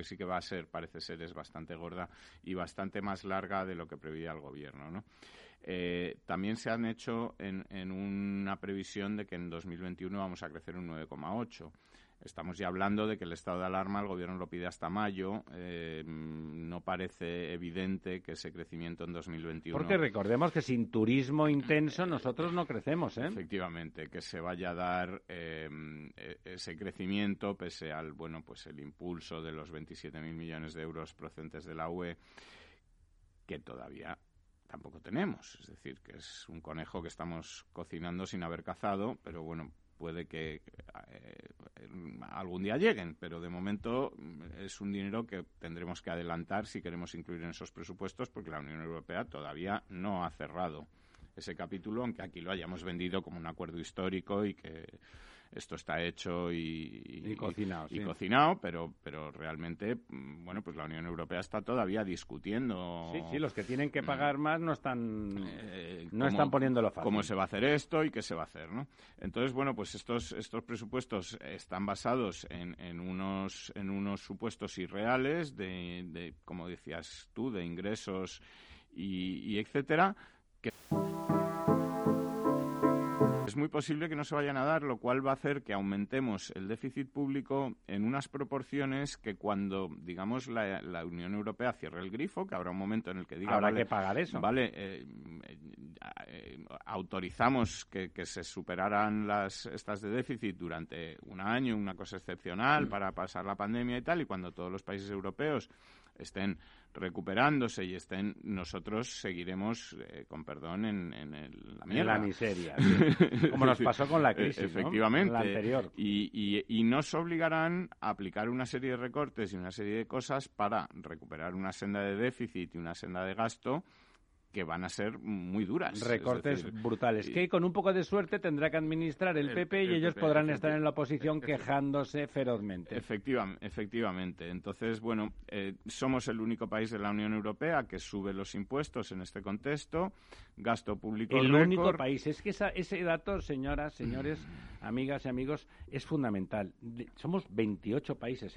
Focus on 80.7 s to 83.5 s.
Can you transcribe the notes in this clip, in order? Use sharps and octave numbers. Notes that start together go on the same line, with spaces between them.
E3 G3 E4
E3 G3 E4
E3 A3 C4
E3 A3 C4
D3 C4 E4
D3 C4 E4
C3 A3 C4 E4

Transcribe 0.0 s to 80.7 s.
sí que va a ser, parece ser, es bastante gorda y bastante más larga de lo que preveía el gobierno, ¿no? Eh, también se han hecho en, en una previsión de que en 2021 vamos a crecer un 9,8 Estamos ya hablando de que el estado de alarma el gobierno lo pide hasta mayo. Eh, no parece evidente que ese crecimiento en 2021. Porque recordemos que sin turismo intenso nosotros no crecemos, ¿eh? Efectivamente, que se vaya a dar eh, ese crecimiento pese al bueno pues el impulso de los 27.000 millones de euros procedentes de la UE que todavía tampoco tenemos. Es decir, que es un conejo que estamos cocinando sin haber cazado, pero bueno, puede que eh, algún día lleguen, pero de momento es un dinero que tendremos que adelantar si queremos incluir en esos presupuestos porque la Unión Europea todavía no ha cerrado ese capítulo, aunque aquí lo hayamos vendido como un acuerdo histórico y que esto está hecho y, cocinado, y, cocinado pero, pero realmente, mm, bueno, pues la Unión Europea está todavía discutiendo. Sí, sí, los que tienen que pagar más no están, eh, no están poniéndolo fácil. Cómo se va a hacer esto y qué se va a hacer, ¿no? Entonces, bueno, pues estos, estos presupuestos están basados en, en, unos, en unos supuestos irreales de, de, como decías tú, de ingresos y, y etcétera, que